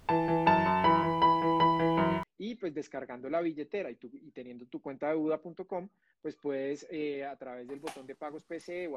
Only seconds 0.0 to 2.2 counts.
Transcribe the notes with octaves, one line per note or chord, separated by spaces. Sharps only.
E3 A5
E3
F#2 A5
F#2
E3 B5
E3
E3 B5
E3
E3 B5
E3
F#2